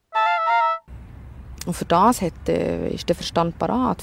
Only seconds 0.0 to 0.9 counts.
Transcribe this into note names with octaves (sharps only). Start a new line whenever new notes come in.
E5 A5
F5
E5
F5 A#5
E5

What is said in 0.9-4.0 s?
Und für das hat, äh, ist der Verstand parat.